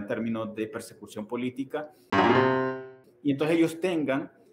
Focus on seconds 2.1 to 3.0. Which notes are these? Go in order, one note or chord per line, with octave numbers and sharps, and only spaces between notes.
G2
F#2
A#2
B2
C3